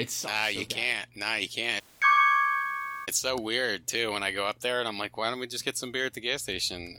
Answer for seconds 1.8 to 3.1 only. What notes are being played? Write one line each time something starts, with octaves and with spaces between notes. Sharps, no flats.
C#6 D6 G6 G#6 C#7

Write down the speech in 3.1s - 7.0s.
It's so weird too. When I go up there and I'm like, why don't we just get some beer at the gas station?